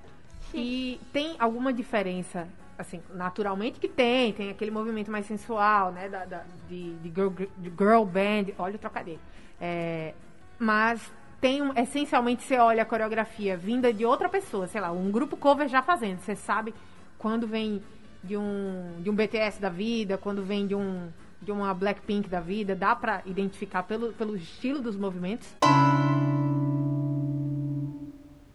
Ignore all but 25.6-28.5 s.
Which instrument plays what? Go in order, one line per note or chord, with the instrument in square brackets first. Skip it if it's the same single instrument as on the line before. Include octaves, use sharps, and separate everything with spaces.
[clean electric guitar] C#3 E4 [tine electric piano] D4 [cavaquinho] E5 B5 C6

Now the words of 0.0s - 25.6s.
E tem alguma diferença, assim, naturalmente que tem, tem aquele movimento mais sensual, né, da, da- de, de girl, de girl band, olha o trocadilho. É, mas tem, um, essencialmente, você olha a coreografia vinda de outra pessoa, sei lá, um grupo cover já fazendo, você sabe quando vem de um, de um BTS da vida, quando vem de um de uma Blackpink da vida, dá pra identificar pelo, pelo estilo dos movimentos?